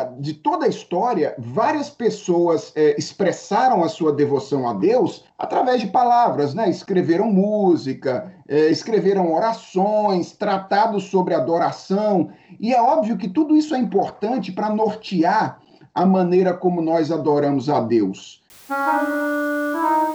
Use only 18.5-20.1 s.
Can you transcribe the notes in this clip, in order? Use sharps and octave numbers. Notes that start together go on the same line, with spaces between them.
C#4
D#4
D4
E4
D#4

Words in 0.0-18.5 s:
de toda a história, várias pessoas é, expressaram a sua devoção a Deus através de palavras, né? Escreveram música, é, escreveram orações, tratados sobre adoração. E é óbvio que tudo isso é importante para nortear a maneira como nós adoramos a Deus.